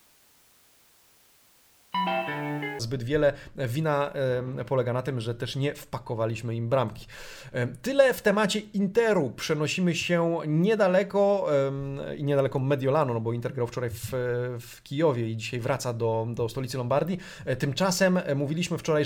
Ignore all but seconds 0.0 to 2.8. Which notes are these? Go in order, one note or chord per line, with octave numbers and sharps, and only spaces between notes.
F#3 B5
F4 E5 G5
D3 A4
G#4